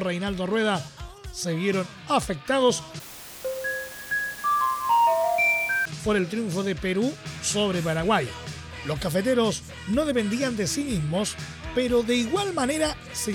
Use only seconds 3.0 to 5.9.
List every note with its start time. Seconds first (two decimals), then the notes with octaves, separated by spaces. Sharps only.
3.44 C5
3.64 G#6
4.11 G#6
4.44 D6
4.61 C6
4.89 A#5
5.07 E5
5.23 F5
5.38 D7
5.69 G6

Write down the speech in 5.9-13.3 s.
por el triunfo de Perú sobre Paraguay. Los cafeteros no dependían de sí mismos pero de igual manera se